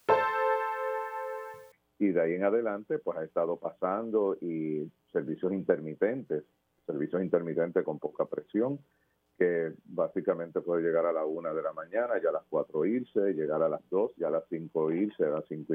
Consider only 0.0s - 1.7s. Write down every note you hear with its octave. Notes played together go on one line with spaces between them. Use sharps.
A4 C5 A5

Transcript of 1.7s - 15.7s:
Y de ahí en adelante, pues ha estado pasando y servicios intermitentes, servicios intermitentes con poca presión, que básicamente puede llegar a la una de la mañana, ya a las cuatro irse, llegar a las dos, ya a las cinco irse, a las cinco